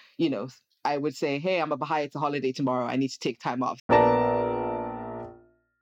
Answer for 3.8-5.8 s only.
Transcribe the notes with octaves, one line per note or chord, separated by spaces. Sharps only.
A#1 B3 A#4 D5 A5 A#6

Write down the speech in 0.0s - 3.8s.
you know, I would say, hey, I'm a Baha'i, it's a holiday tomorrow. I need to take time off.